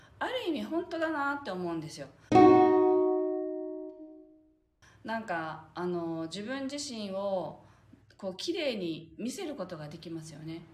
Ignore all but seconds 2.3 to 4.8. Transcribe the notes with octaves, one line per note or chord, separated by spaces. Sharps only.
D#4 F#4